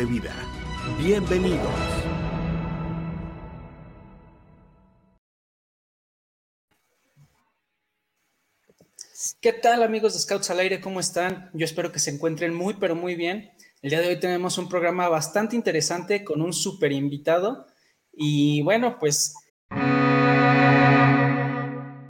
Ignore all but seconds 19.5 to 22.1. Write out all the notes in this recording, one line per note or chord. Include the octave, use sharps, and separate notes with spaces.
C#3 B3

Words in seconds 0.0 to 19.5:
vida. Bienvenidos. ¿Qué tal amigos de Scouts al Aire? ¿Cómo están? Yo espero que se encuentren muy, pero muy bien. El día de hoy tenemos un programa bastante interesante con un súper invitado. Y bueno, pues